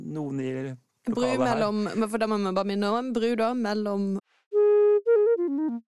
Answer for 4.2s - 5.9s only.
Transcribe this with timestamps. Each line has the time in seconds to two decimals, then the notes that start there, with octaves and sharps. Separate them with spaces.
4.53 G#4
5.06 A#4
5.16 G#4
5.26 A#4
5.37 F4
5.48 C#4
5.58 D#4
5.69 A#3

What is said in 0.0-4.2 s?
noen i Bru lokalet her mellom for det må vi bare minne om, bru da, mellom